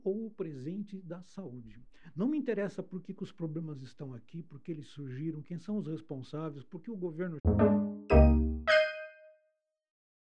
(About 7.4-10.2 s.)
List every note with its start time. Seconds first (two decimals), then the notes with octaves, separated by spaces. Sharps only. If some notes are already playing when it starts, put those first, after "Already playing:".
7.45 E2 G#2
7.59 G#3 D4
8.10 C#2 A#3 D#4 G4 D#7
8.68 D#5 F#6 G6 C7 D#7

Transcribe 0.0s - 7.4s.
ou o presente da saúde. Não me interessa por que, que os problemas estão aqui, por que eles surgiram, quem são os responsáveis, por que o governo